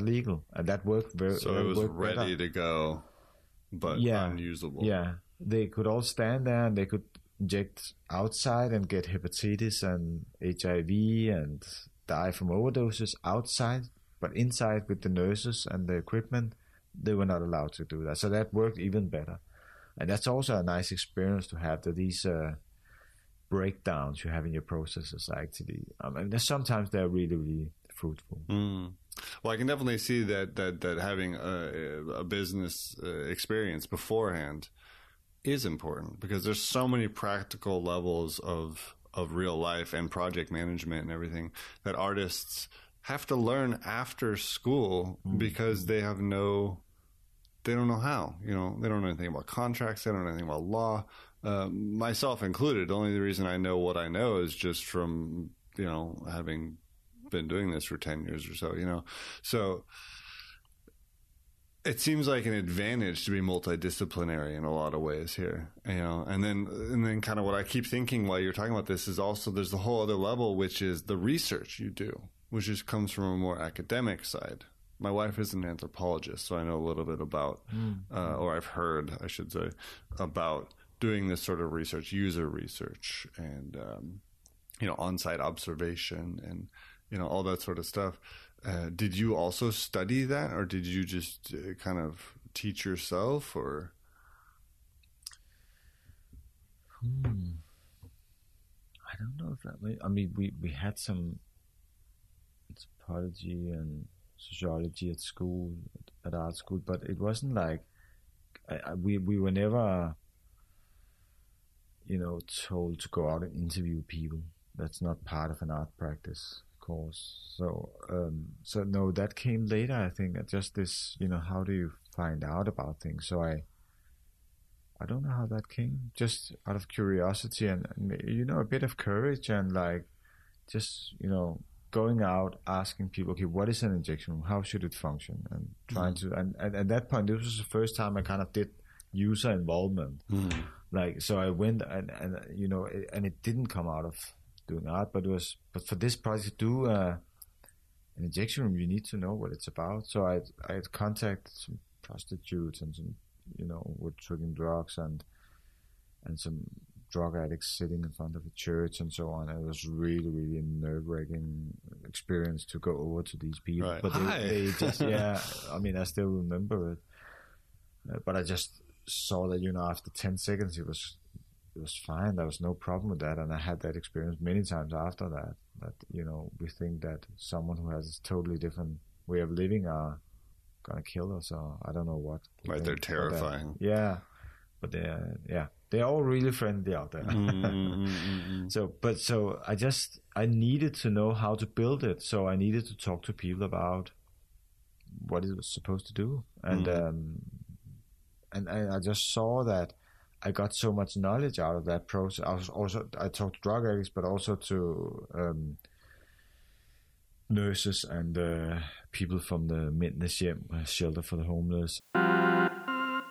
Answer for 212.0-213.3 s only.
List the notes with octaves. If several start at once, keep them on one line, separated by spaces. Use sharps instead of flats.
F3 G3 C4 F4 F#4
C4 F6